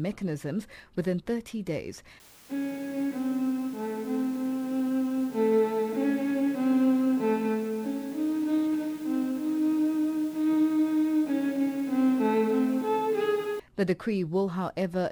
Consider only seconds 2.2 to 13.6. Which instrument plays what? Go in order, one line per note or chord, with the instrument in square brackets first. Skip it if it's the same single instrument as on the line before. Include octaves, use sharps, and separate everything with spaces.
[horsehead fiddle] C#4
C4
A3
C4
C4
A3
C#4
C4
A3
C#4
D#4
D#4
D#4
C4
D#4
D#4
C#4
C#4
C4
A3
C4
A4
G#4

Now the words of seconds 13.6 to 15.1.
The decree will, however,